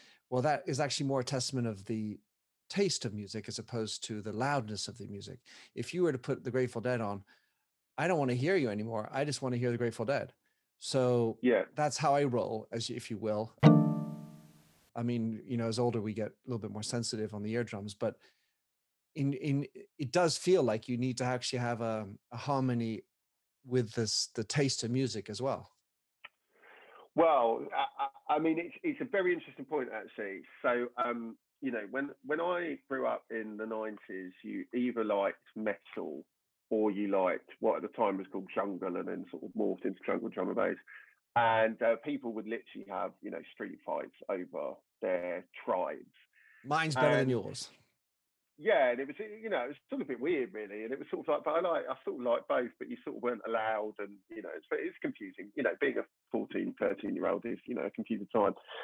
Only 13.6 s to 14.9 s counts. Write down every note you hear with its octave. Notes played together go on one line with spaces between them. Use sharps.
D3 D#3 F3 A3 D4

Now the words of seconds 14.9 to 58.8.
I mean, you know, as older we get a little bit more sensitive on the eardrums, but in in it does feel like you need to actually have a, a harmony with this the taste of music as well. Well, I, I, mean, it's it's a very interesting point actually. So, um, you know, when when I grew up in the nineties, you either liked metal or you liked what at the time was called jungle, and then sort of morphed into jungle drum and bass and uh, people would literally have you know street fights over their tribes. Mine's better and, than yours. Yeah, and it was you know it was sort of a bit weird really, and it was sort of like but I like I sort of like both, but you sort of weren't allowed, and you know it's it's confusing. You know, being a 14, 13 year old is you know a confusing time.